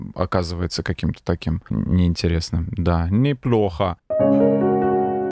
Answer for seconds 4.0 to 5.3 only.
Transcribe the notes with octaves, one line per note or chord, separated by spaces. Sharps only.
D#5
C#3 G#3 C#5
A#4
F#4
F#4